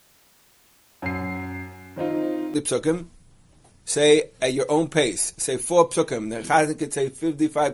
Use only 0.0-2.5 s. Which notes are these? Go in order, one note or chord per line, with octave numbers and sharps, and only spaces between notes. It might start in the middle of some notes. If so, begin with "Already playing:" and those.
F#2 C7
D#3 C4 D#4 F4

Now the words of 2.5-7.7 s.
the psukim, say at your own pace. Say four psukim. The Chazan could say fifty-five